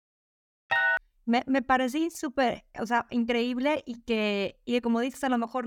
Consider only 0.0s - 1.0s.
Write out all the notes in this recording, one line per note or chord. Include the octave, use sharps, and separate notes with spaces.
E5 G5 A#5 F#6